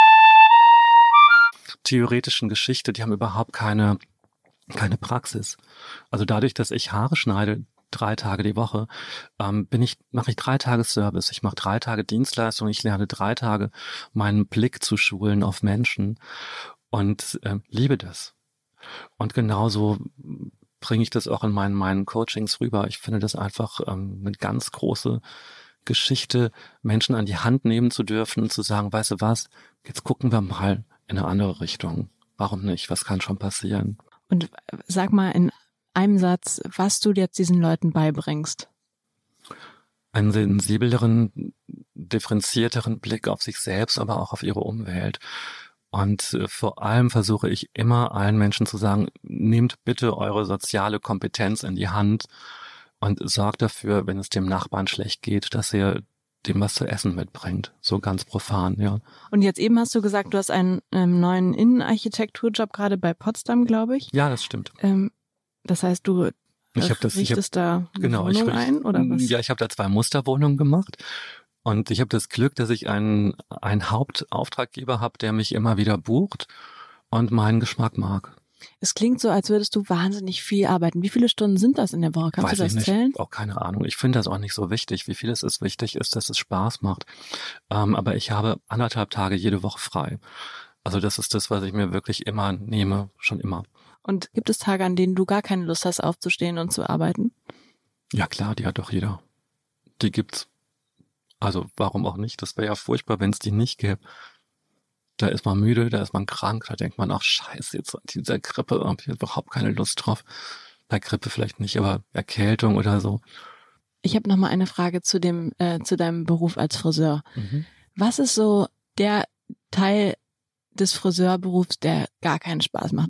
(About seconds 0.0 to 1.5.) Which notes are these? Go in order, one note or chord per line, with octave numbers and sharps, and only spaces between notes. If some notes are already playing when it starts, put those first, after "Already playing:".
Already playing: A5
A#5
D6
F6